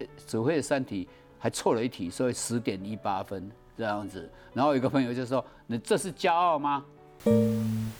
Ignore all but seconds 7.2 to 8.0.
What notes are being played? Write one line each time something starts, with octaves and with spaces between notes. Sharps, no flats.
A2 A3 A#4 D5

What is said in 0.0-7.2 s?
只会三题，还错了一题，所以十点一八分这样子。然后有个朋友就说：“你这是骄傲吗？”